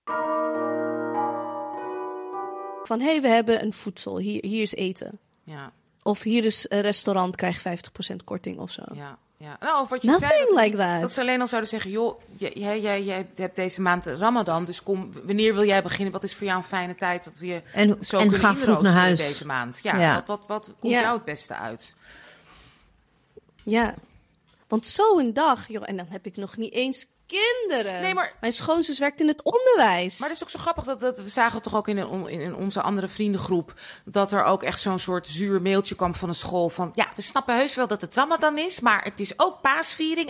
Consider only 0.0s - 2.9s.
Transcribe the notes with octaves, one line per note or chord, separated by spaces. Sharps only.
A#3 D#4 A#4 B5 D6
A#2
D5 G#5 B5
F#4 B4
G4